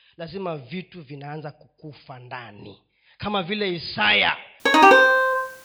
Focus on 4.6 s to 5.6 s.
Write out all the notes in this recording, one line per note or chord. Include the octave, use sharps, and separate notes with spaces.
C#5
D#4
G4
C5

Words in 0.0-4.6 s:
lazima vitu vinaanza kukufa ndani. Kama vile isaya